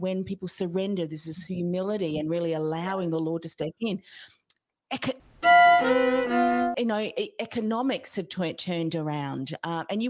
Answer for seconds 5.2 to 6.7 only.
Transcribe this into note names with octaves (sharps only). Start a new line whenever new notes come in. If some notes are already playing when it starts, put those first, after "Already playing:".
F5 B5
C4 B4
B3 F4